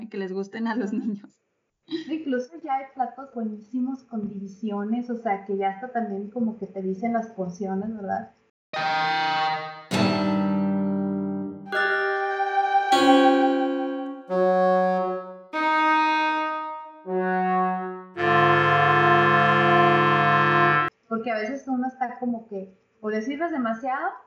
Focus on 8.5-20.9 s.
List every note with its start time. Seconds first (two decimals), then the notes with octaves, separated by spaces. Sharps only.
8.74 D#5 G5
9.91 G2 D#3 G3 B4 E5 A5
11.72 G4 D#5 G5 F6 F#6 A6
12.92 C#4 F4 C5
14.29 F#3
15.53 D#4
17.07 F#3
18.16 G#2 D3 F4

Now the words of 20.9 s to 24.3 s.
Porque a veces uno está como que o le sirves demasiado